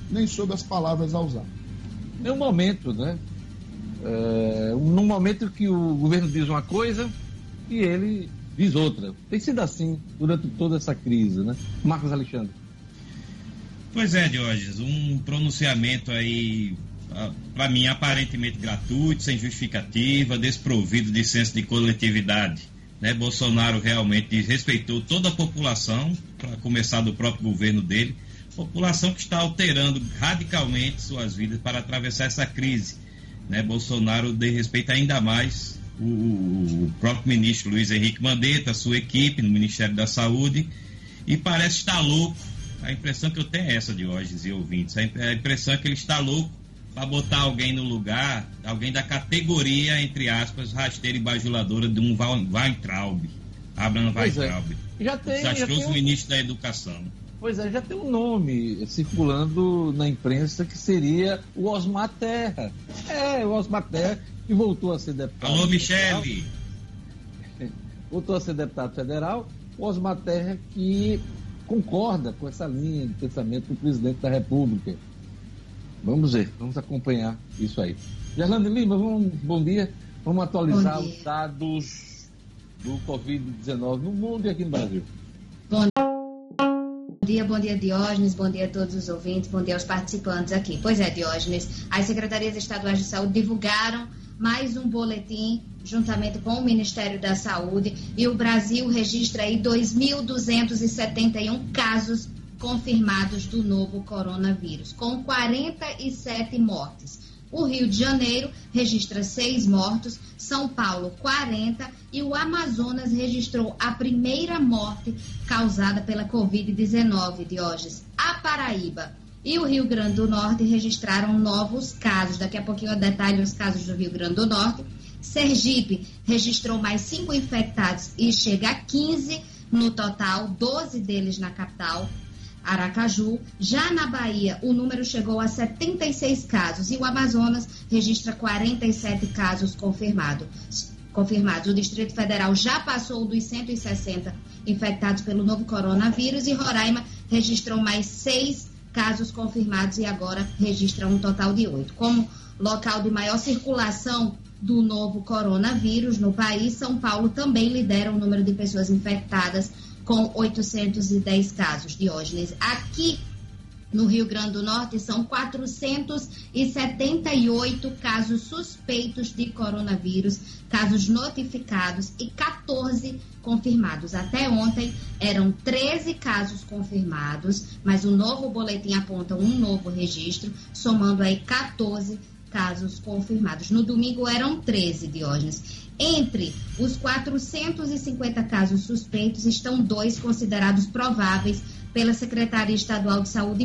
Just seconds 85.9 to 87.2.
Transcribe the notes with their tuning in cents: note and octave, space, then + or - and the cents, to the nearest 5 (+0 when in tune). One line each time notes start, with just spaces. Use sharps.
C#4 -40
C#4 -10